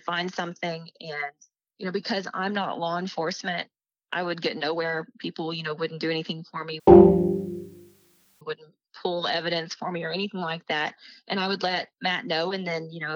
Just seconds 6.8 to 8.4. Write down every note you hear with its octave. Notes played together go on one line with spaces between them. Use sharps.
D2 G2 F3 G3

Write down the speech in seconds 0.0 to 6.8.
find something and, you know, because I'm not law enforcement, I would get nowhere. People, you know, wouldn't do anything for me,